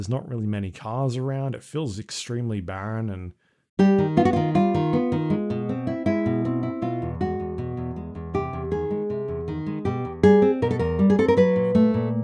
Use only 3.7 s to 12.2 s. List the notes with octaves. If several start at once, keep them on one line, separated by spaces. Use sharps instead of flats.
G3 G4
D#3
B3 F4
F#4
D#3 F4
G3 F4
D#3
B3
D#3
G#3
B2
C4
E4
G#3 E4
B2
C4
E4
B2 F4
E2
G#3 F#4
E2
B2
E2
G#3
E2
C3 G4
E2
D#3 G#4
G#3
C3
E2
D#3
G#3
B2 G4
E2
G3 G#4
C4
B2 A#4
A4
E2 A#4
G3
G#4
C4 A4
A#4
F#3 B4
A#2
A3
A#2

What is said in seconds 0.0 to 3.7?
There's not really many cars around. It feels extremely barren and